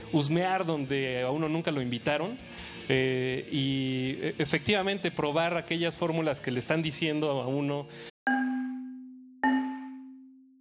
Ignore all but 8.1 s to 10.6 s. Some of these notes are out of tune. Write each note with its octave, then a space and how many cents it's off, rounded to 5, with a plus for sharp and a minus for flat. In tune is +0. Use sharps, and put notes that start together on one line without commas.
C4 -40
C4 +5